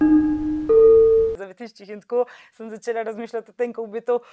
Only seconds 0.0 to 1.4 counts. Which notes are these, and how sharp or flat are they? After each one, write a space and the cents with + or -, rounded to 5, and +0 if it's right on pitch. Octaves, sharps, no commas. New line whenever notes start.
D#4 -30
A4 +35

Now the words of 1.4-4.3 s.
zavetiščih, in tako sem začela razmišljati o tem, kako bi to